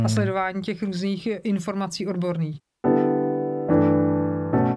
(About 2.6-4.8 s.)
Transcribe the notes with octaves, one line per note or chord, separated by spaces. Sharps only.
D3 G3 B3 E4 A4
G2 E3 A3 D4
B2 A3 C#4 F#4 A4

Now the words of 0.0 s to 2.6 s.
a sledování těch různých informací odborných.